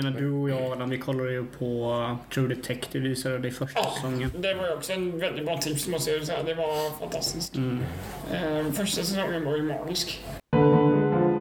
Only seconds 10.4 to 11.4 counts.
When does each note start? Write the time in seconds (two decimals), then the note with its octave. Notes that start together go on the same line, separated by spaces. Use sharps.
10.53 D3 B4
10.73 D3
10.92 G#3
11.12 F3